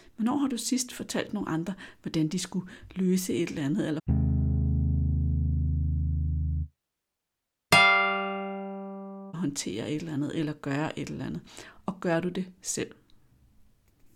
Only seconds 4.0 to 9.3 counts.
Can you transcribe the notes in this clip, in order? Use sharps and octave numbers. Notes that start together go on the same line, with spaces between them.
D#2 C3 G#3
G3 F5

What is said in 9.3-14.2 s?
håndtere et eller andet, eller gøre et eller andet? Og gør du det selv?